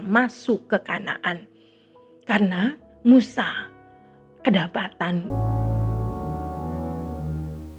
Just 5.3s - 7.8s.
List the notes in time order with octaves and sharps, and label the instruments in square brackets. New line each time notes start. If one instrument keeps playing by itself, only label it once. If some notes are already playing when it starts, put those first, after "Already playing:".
Already playing: [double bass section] A1 A2 [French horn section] D3 F#3 A3 C#4
[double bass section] D#2 D#3
E2 E3
D#2 D#3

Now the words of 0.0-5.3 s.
masuk ke Kanaan. Karena Musa kedapatan